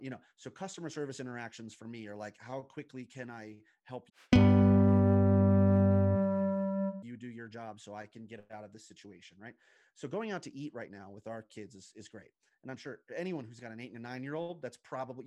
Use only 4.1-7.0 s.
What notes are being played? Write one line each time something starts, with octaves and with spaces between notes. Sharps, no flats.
G2 G3 B3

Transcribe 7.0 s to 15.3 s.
you do your job so I can get out of this situation, right? So going out to eat right now with our kids is is great, and I'm sure anyone who's got an eight and a nine year old, that's probably